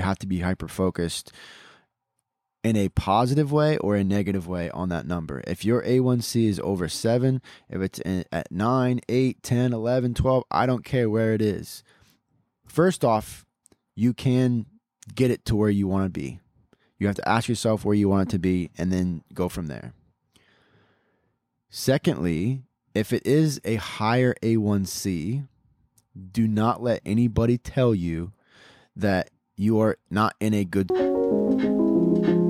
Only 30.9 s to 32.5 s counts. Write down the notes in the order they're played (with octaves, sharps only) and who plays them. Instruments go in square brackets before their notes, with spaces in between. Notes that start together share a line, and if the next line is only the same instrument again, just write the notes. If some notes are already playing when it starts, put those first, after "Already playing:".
Already playing: [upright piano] F#4
C#4
A#4
G#3
C4
G#3
E4
F3
G#3
F3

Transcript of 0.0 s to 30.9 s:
have to be hyper focused in a positive way or a negative way on that number. If your A1C is over 7, if it's at 9, 8, 10, 11, 12, I don't care where it is. First off, you can get it to where you want to be. You have to ask yourself where you want it to be and then go from there. Secondly, if it is a higher A1C, do not let anybody tell you that you are not in a good